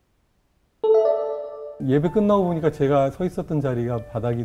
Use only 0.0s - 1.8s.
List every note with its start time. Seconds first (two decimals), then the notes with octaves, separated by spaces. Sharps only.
0.84 A4
0.94 E5
1.05 D5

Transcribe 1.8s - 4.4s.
예배 끝나고 보니까 제가 서 있었던 자리가 바닥이